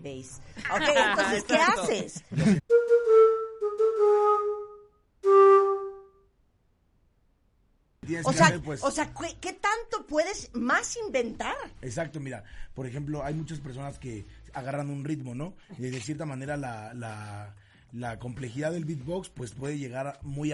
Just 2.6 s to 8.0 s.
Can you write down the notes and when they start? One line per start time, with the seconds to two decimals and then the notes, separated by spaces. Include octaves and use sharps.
2.70 A#4
2.88 A#4
3.06 A4
3.61 G#4
3.78 A4
3.97 G#4
5.24 G4